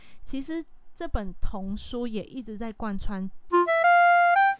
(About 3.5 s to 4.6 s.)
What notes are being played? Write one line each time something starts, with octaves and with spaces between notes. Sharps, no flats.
F4
E5
F5
G5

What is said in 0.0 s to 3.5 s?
其实这本童书也一直在贯穿